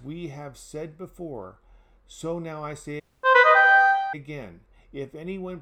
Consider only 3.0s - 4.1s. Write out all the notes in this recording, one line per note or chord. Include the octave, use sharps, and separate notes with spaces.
C5
B4
D#5
G5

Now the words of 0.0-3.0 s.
we have said before, so now I say